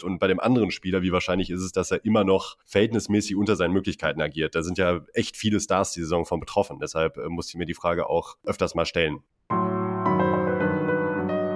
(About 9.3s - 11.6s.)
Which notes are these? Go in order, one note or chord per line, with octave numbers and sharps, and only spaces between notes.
A2 F#3 C6
F#2 D#3 F#3 B5
C5
C5
B4
G2 D#3 F#3 B4
B4
G2 F#3
D#5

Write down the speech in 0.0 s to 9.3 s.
Und bei dem anderen Spieler, wie wahrscheinlich ist es, dass er immer noch verhältnismäßig unter seinen Möglichkeiten agiert. Da sind ja echt viele Stars die Saison von betroffen. Deshalb äh, musste ich mir die Frage auch öfters mal stellen.